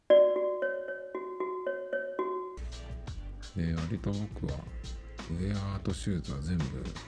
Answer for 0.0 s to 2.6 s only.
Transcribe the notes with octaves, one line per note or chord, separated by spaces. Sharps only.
F#4 D5
F#4
C#5
C#5
F#4
F#4
C#5
C#5
F#4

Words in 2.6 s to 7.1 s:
で割と僕はウェアとシューズは全部